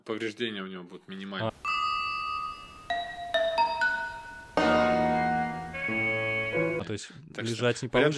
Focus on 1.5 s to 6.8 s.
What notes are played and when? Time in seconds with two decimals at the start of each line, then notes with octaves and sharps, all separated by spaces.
1.65 D6 D#6
2.90 F5
3.34 E5
3.58 A#5
3.81 F#6
4.57 E2 A#3 D#4 F4 F#4 B4
5.74 C#4
5.88 A2
6.53 E3 F4 B4